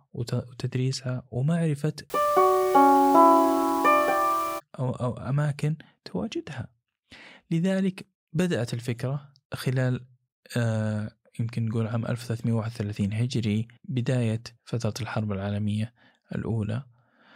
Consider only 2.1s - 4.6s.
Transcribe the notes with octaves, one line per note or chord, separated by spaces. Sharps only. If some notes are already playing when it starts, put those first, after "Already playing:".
D5
F#4
C#4
E4
D5
G5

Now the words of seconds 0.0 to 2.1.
وتدريسها ومعرفة